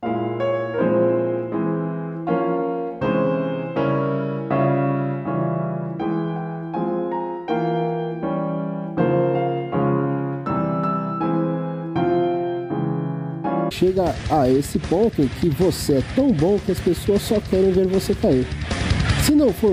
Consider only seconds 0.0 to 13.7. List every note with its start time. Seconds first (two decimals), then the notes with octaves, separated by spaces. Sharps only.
0.03 A#2 G#3 E4 F5
0.40 C#5
0.74 A#4
0.78 A#2 F3 G#3 C4 E4 C5
1.52 E3 G#3 C4 E4
2.27 F3 A#3 C#4 F4
3.01 C3 E3 G#3 C#4 E4 C5
3.76 C#3 G3 C#4 E4 A#4
4.50 C#3 G3 C#4 F4 E5
5.25 C#3 E3 G3 C#4 F4
5.99 E3 G#3 E4 G5
6.36 G5
6.74 F3 G#3 C4 F4 G#5
7.11 A#5
7.48 E3 A#3 F4 G5
8.23 E3 G3 C#4
8.97 C#3 F3 A#3 F4 C5
9.35 F5
9.72 C#3 F3 G#3 C#4 F4
10.46 C3 E3 G3 E6
10.83 E6
11.20 E3 G#3 C4 E4 G#5
11.95 C3 F3 C4 F4 G5
12.70 C#3 E3 G#3
13.44 E3 G3 C#4 F4 G#5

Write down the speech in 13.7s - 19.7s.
chega a esse ponto em que você é tão bom que as pessoas só querem ver você cair. Se não for